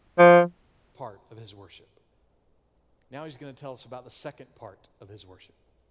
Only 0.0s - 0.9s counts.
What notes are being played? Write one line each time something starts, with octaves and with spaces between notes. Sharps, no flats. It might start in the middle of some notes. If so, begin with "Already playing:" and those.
F3